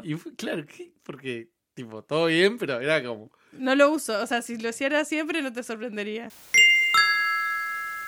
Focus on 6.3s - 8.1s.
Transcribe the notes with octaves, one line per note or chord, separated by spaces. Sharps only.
C7 F7
E6 G#6